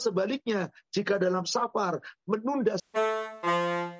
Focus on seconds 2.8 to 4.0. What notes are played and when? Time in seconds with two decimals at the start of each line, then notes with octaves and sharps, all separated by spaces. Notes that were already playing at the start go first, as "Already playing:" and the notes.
2.95 A3
3.44 F3